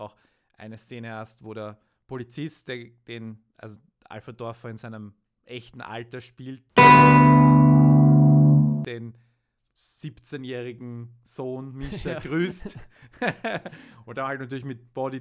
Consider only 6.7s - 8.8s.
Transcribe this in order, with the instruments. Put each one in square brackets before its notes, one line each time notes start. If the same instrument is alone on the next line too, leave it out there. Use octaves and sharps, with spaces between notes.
[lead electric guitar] D2 [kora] B3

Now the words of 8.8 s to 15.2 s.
den 17-jährigen Sohn Mischa Ja. grüßt. und dann halt natürlich mit Body